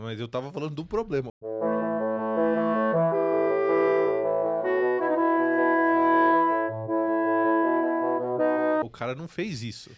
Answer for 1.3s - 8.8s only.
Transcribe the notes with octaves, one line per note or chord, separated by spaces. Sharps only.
A2
E3 A3
E3
A2
A2
E3
E3
A2
E3
E3 G4
A2
A2
E3
A2
A2
E3
A2
B2 F#4
B2
B2 E4
D#4
B2 E4
B2
B2
B2
B2
A2
E3
A2
A2
A2 E4
A2
A2
A2
B2
B2
B2
B2
B2 D#4
B2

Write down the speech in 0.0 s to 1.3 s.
Mas eu estava falando do problema.